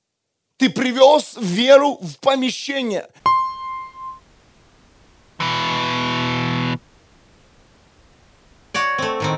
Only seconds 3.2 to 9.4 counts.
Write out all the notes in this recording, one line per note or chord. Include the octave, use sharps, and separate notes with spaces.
C6
B2 E3
F#4 C#5 D5
A3 C4
A2 D#3 C4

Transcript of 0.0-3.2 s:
Ты привез веру в помещение.